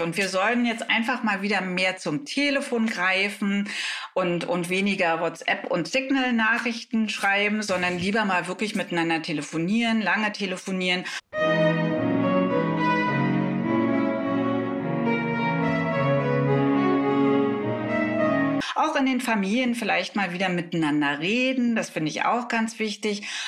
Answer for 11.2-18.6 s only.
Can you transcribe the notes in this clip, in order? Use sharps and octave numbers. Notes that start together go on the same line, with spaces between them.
E3 G#3 B3 D#4 D#5
A#2 F#3 C#4
C#5
E3 G#3 D#4 B4
B4
C#3 F#3 A#3 D#4
A#2 G#3 C#4 E4
E4
A#2 F#3 C#4 F#4
C#3 E3 A#3
A#4
E3 A#3 C#4 A#4
E5
C#3 G#3 B3 C#5
B4
C#3 G#3 C#4 G#4
F#4
A#2 G#3 C#4 G#4
A#2 G#3 D#4
E5
D#3 G#3 C#4 D#5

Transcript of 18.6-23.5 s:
auch in den Familien vielleicht mal wieder miteinander reden. Das finde ich auch ganz wichtig.